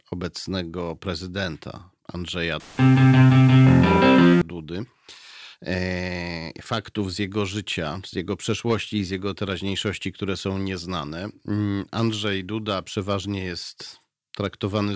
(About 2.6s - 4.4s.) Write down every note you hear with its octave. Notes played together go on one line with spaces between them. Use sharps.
C3
C3
C3
C3
C3
F2
G3
C4
F3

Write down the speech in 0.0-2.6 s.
obecnego prezydenta Andrzeja